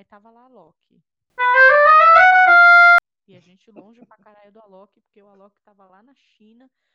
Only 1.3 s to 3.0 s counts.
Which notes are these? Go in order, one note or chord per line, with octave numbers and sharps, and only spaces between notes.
B4
C5
D5
D#5
E5
F#5
F#5
F5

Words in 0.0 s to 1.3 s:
tava lá Alok.